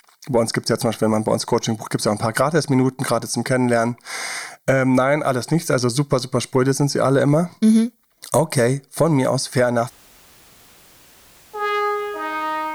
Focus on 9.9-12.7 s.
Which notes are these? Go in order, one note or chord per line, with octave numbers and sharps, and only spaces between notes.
G#4
D#4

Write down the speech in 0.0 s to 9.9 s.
Bei uns gibt es ja zum Beispiel, wenn man bei uns Coaching bucht, gibt es ja ein paar Gratis-Minuten, gerade zum Kennenlernen. Ähm, nein, alles nichts. Also super, super spröde sind sie alle immer. Okay, von mir aus fair enough.